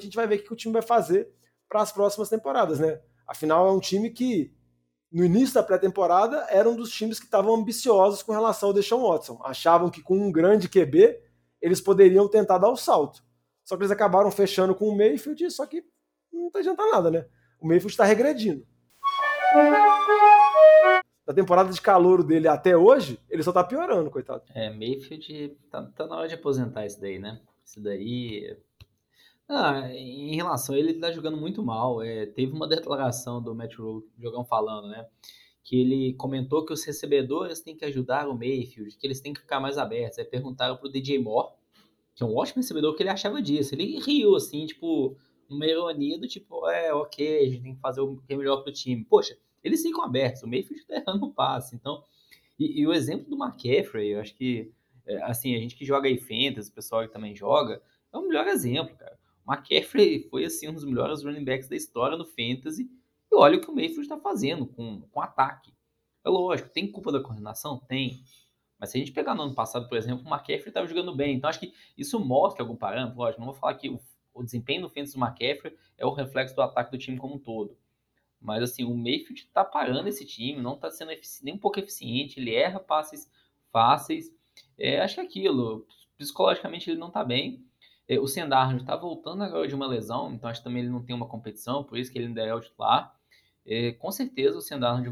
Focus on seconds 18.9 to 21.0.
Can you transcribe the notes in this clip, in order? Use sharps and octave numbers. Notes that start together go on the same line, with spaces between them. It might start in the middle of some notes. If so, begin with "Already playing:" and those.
C#6
D5
F#5
D4
G#4
D6
G#4
G#5
C#6
D#5
F#4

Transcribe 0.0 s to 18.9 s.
a gente vai ver o que o time vai fazer para as próximas temporadas, né? Afinal, é um time que, no início da pré-temporada, era um dos times que estavam ambiciosos com relação ao Deshaun Watson. Achavam que com um grande QB eles poderiam tentar dar o salto. Só que eles acabaram fechando com o Mayfield, só que não tá adianta nada, né? O Mayfield está regredindo